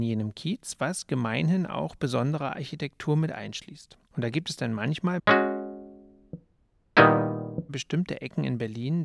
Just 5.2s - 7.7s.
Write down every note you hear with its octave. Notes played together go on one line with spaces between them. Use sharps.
G#3 C#4 F#4
A#2 D#3 G3 B3 D#4 E4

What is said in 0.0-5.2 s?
jenem Kiez, was gemeinhin auch besondere Architektur mit einschließt. Und da gibt es dann manchmal